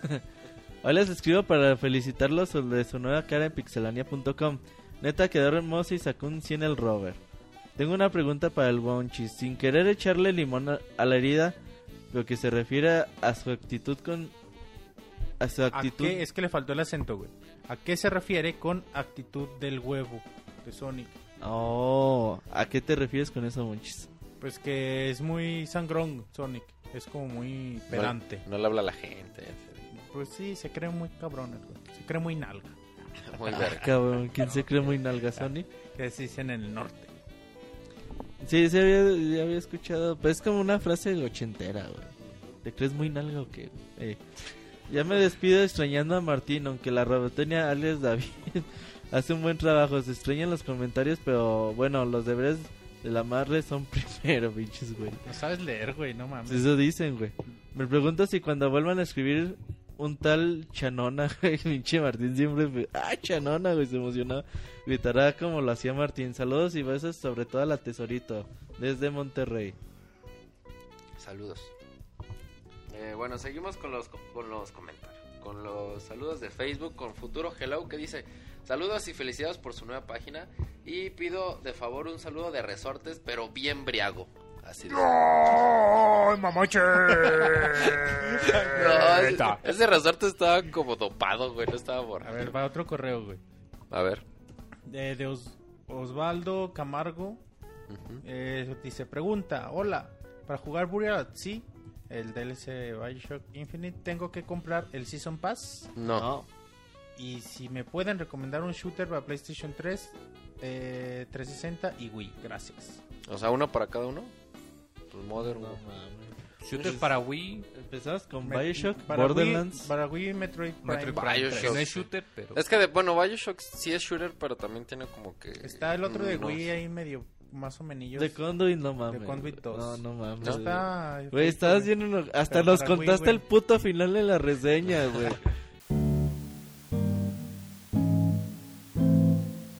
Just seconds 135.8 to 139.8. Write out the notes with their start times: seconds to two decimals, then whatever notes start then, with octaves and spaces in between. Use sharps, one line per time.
135.90 D2 D3 F#3 A3
136.92 G2 D#3 G3 A#3
137.93 G#2 E3 G#3 C#4
138.95 G#2 E3 A3 C4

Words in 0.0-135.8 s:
Hoy les escribo para felicitarlos sobre su nueva cara en pixelania.com. Neta quedó hermosa y sacó un 100 el rover. Tengo una pregunta para el Wonchis. Sin querer echarle limón a, la herida, lo que se refiere a su actitud con... A su ¿A actitud... qué? Es que le faltó el acento, güey. ¿A qué se refiere con actitud del huevo de Sonic? Oh, ¿a qué te refieres con eso, Wonchis? Pues que es muy sangrón Sonic, es como muy pedante. No, no le habla a la gente. Pues sí, se cree muy cabrón, el güey. se cree muy nalga. Muy Ah, verga. cabrón, ¿quién se cree muy nalga, Sonic? Que se dicen en el norte. Sí, sí había, ya había escuchado, pero es como una frase ochentera, güey. ¿Te crees muy nalga o qué? Eh, ya me despido extrañando a Martín, aunque la robotonia alias David hace un buen trabajo. Se extrañan los comentarios, pero bueno, los deberes de la madre son primero, pinches, güey. No sabes leer, güey, no mames. Eso dicen, güey. Me pregunto si cuando vuelvan a escribir un tal Chanona, pinche Martín siempre, ah, Chanona, güey, se emocionó. Gritará como lo hacía Martín. Saludos y besos sobre todo a la Tesorito, desde Monterrey. Saludos. Eh, bueno, seguimos con los, con los comentarios. Con los saludos de Facebook, con Futuro Hello, que dice: Saludos y felicidades por su nueva página. Y pido de favor un saludo de resortes, pero bien briago. Así de. ¡Ay, mamache! No, ese, ese resorte estaba como dopado, güey. No estaba A borrado. ver, va otro correo, güey. A ver. De, de Os- Osvaldo Camargo. Ujú. Eh, dice, pregunta, hola, para jugar Burial at Sea, el DLC Bioshock Infinite, ¿tengo que comprar el Season Pass? No. Y si me pueden recomendar un shooter para PlayStation 3, eh, 360 y Wii. Gracias. O sea, uno para cada uno. Pues Modern. No mames. Shooter para Wii, Empezamos con Me- Bioshock, para Borderlands. Wii, para Wii, Metroid Prime. Metroid Prime, Bioshock, no es sí. shooter, pero... Es que, de, bueno, Bioshock sí es shooter, pero también tiene como que. Está el otro de unos- Wii ahí medio más o menos. De Conduit, no mames. De Conduit 2. No, no mames. No está. Güey, estabas bien eno- Hasta Pero nos Wii, contaste güey. el puto final de la reseña, güey.